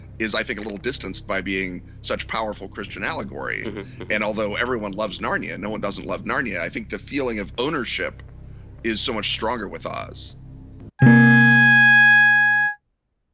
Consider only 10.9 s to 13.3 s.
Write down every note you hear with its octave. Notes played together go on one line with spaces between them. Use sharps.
C3 A#3 G#5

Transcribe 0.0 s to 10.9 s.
is, I think, a little distanced by being such powerful Christian allegory. Mhm, mhm. And although everyone loves Narnia, no one doesn't love Narnia. I think the feeling of ownership is so much stronger with Oz.